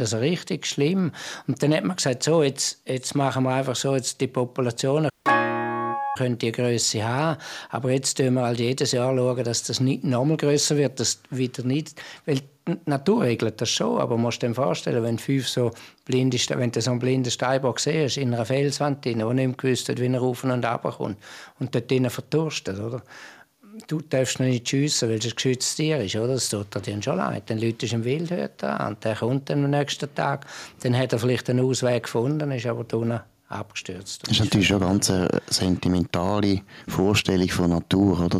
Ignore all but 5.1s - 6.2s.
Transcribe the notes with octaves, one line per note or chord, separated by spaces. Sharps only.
A#2 D#4 C#5 G#5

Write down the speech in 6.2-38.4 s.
können die Größe haben, aber jetzt tun wir halt jedes Jahr schauen, dass das nicht nochmal größer wird, dass wieder nicht, weil die Natur regelt das schon, aber man muss dir vorstellen, wenn fünf so blinde, wenn du so einen blinden Steinbock siehst, in einer Felswand drin, wo nicht gewusst hat, wie er rauf und runter kommt und dort drinnen verdurstet, oder? du darfst noch nicht schiessen, weil es ein geschütztes Tier ist, oder? Das tut dir schon leid. Dann läutest du im Wildhüter an und der kommt dann am nächsten Tag. Dann hat er vielleicht einen Ausweg gefunden, ist aber unten abgestürzt. Das ist natürlich schon eine ganz äh, sentimentale Vorstellung von Natur, oder?